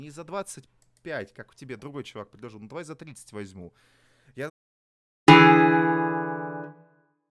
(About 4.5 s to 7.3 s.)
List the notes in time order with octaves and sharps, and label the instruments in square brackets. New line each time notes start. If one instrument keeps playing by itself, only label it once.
[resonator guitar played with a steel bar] D3 E3 G#4